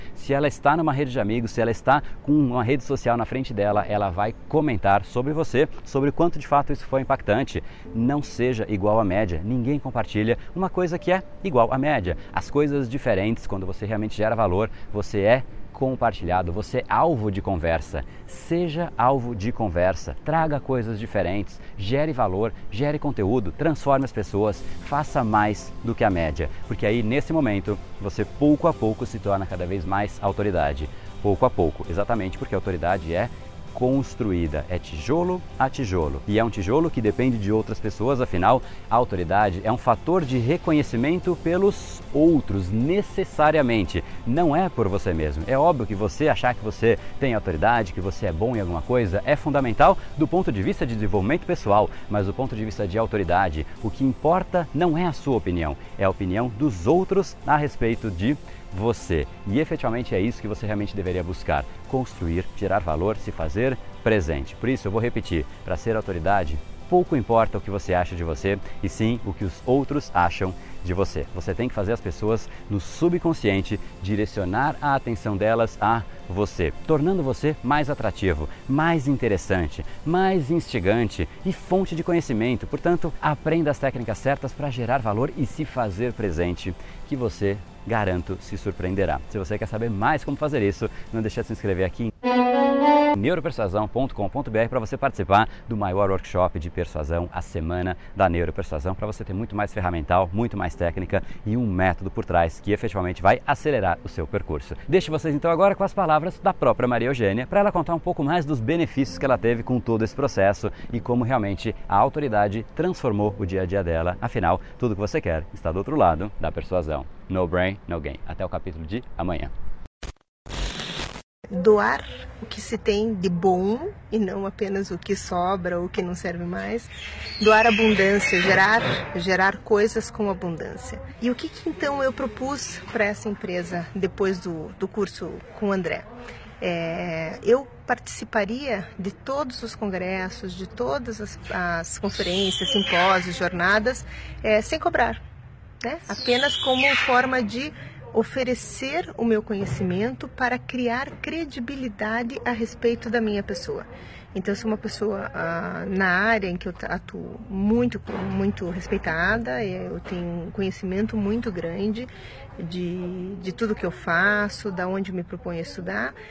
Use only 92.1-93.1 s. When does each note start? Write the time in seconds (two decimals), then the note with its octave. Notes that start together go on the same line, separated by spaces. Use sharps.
92.24 B3
92.53 C#4
92.81 D4